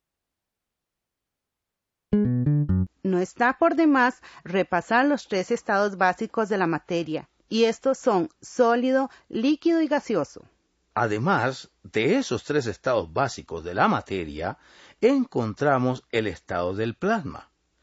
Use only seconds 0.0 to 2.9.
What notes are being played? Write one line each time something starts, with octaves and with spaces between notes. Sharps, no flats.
G#3
B2
D3
F#2